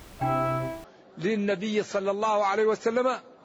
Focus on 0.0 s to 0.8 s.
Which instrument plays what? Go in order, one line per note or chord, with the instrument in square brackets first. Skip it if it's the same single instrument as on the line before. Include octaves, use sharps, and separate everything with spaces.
[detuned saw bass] C3 [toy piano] D4 G5 [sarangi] E4 [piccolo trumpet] E5